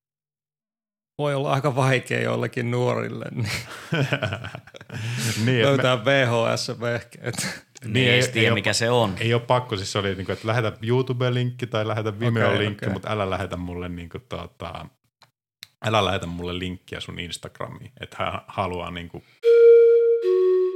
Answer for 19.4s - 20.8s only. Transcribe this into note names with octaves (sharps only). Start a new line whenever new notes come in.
A#4
F#4